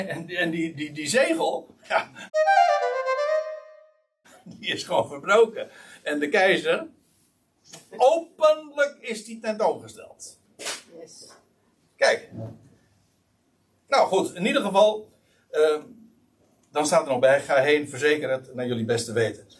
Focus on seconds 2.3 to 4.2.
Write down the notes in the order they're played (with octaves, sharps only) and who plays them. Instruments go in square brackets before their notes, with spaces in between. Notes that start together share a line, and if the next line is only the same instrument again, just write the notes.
[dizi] D#5
G5
F5
D5
B4
C5
C5
D5
D#5